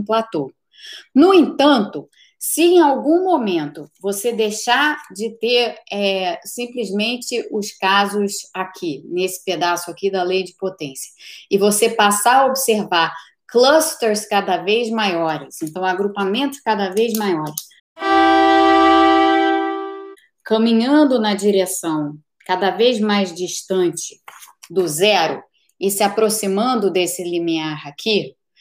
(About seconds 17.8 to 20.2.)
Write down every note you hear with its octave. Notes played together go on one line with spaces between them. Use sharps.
E4 G4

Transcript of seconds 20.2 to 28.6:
caminhando na direção cada vez mais distante do zero e se aproximando desse limiar aqui,